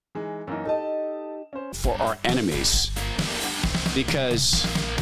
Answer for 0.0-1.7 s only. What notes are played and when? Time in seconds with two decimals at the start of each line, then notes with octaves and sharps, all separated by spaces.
0.15 E3 G#3 D#4
0.47 F#2 E3 A#3 D#4
0.65 D#4 G4 A4 D#5 A5
1.53 C#4 C5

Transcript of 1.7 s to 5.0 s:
for our enemies because